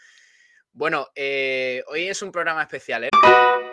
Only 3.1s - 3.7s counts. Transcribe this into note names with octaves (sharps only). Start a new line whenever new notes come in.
D6
F#4 B4 D#5 B5